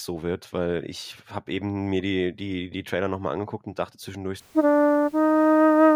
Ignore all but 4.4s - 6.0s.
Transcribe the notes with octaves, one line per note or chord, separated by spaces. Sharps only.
D#4
D4
D#4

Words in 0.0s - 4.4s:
so wird? Weil ich habe eben mir die, die, die Trailer nochmal angeguckt und dachte zwischendurch